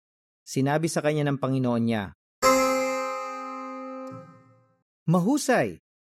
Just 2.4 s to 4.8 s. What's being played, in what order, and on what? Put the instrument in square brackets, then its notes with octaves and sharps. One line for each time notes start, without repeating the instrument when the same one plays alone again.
[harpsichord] C4 G#4 C5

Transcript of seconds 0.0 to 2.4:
Sinabi sa kanya ng Panginoon niya,